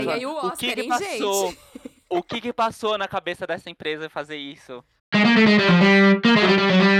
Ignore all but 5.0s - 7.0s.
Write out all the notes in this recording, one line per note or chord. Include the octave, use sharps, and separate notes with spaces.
G#3
A#3
A3
G#3
G3
F3
G3
A#3
G#3
F#3
G3
G3
F#3
G3